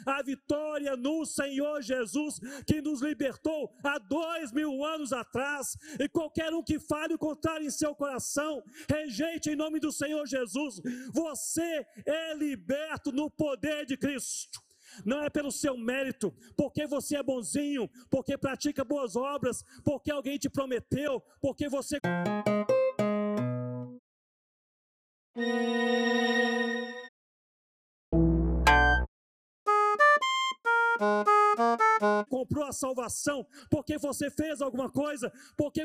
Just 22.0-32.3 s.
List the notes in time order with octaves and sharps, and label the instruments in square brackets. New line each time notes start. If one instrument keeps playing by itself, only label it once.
[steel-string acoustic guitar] F3
G#3
G#3
C5
G#3
B2
[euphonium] A#3 [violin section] B3 A#6
[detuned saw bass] B1 [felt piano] E3
[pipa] D3 [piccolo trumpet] G6
[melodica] G#4
D5
C6
A#4
G#3
G#4
A#3
A4
G#3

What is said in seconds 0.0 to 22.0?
a vitória no Senhor Jesus, que nos libertou há dois mil anos atrás, e qualquer um que fale o contrário em seu coração, rejeite em nome do Senhor Jesus, você é liberto no poder de Cristo não é pelo seu mérito, porque você é bonzinho, porque pratica boas obras, porque alguém te prometeu, porque você